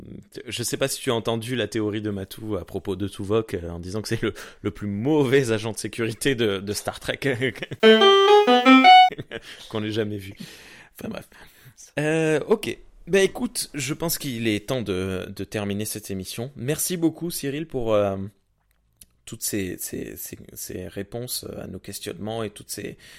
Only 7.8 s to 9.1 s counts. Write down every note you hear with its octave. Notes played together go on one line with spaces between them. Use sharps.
A3
G4
G#4
B3
C4
F#5